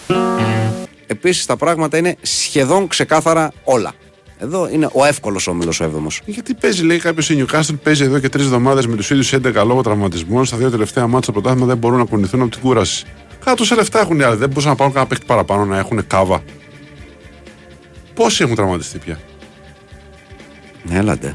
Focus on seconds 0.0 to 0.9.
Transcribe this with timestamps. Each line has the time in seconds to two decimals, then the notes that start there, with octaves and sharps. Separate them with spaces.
0.10 F#3 A#3
0.39 A2